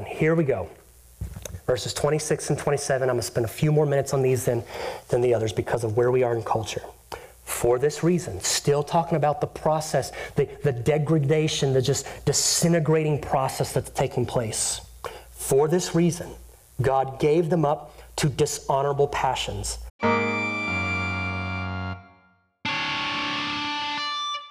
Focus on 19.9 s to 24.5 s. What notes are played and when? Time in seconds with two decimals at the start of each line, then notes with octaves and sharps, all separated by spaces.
20.03 G#2 A#3 D#4 D6
20.68 F#2 F5
22.66 D4 C#5
23.98 D5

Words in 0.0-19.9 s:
Here we go. Verses 26 and 27. I'm going to spend a few more minutes on these than, than the others because of where we are in culture for this reason. Still talking about the process, the, the degradation, the just disintegrating process that's taking place. For this reason, God gave them up to dishonorable passions.